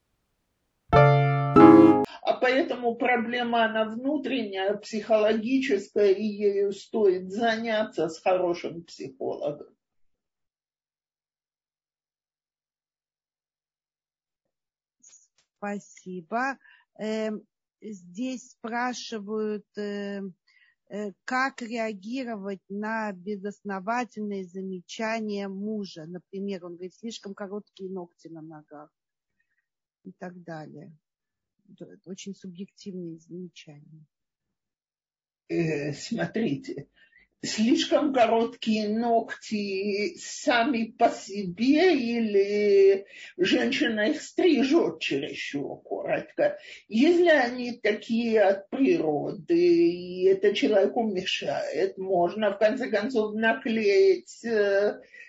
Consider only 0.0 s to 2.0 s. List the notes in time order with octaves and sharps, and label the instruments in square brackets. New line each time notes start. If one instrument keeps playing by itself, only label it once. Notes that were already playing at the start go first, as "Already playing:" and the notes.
[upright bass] C#3 [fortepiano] A4 D5 [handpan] F5
[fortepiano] G#2 E6 [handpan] C4 D#4 G#4 [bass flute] E4